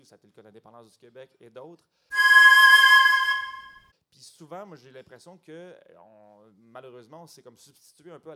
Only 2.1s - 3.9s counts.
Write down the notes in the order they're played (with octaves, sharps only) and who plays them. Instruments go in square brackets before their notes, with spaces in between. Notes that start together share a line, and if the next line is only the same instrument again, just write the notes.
[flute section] C6 G#6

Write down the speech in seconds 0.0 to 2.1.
Ça a été le cas de l'indépendance du Québec et d'autres.